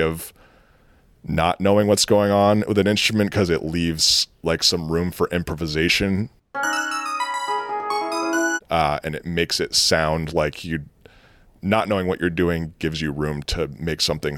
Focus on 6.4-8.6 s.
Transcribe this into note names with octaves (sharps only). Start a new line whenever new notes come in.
C#4
D#4 F#6
E6
F#6
E6
D#6
B5
B5
G#4
A#4
G#4
G#4
G#4 C#6
E4
E4 D#6
C#4
E4 F#6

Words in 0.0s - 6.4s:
of not knowing what's going on with an instrument because it leaves like some room for improvisation